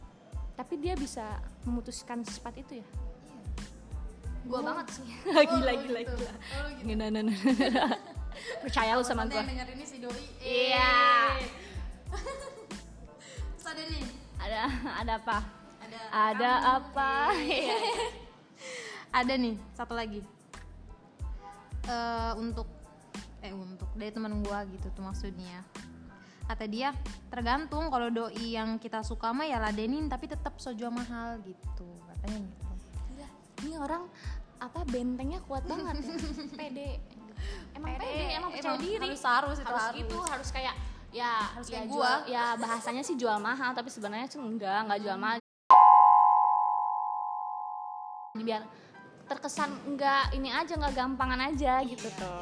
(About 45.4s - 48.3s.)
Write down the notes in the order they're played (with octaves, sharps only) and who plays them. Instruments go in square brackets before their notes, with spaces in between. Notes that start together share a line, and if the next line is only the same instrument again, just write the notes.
[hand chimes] F#5 G#5 A5 B5 C6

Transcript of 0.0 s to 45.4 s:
tapi dia bisa memutuskan secepat itu ya Iya. gua Oh. banget sih Oh, gila oh gila gitu. gila Oh, gitu. Nah, nah, nah. percaya lu sama gua yang denger ini si doi Iya. Eh. Terus ada nih ada ada apa ada ada kamu. apa Iya. ada nih satu lagi Eh untuk eh untuk dari teman gua gitu tuh maksudnya. Kata dia tergantung kalau doi yang kita suka mah ya ladenin tapi tetap sojo mahal gitu katanya gitu. Gila, ini orang apa bentengnya kuat banget ya. Pede. Emang Pede, pede, emang percaya emang diri. harus- harus itu harus harus. gitu harus kayak ya Harus ya kayak jual. gua. ya bahasanya sih jual mahal tapi sebenarnya tuh enggak enggak jual mahal.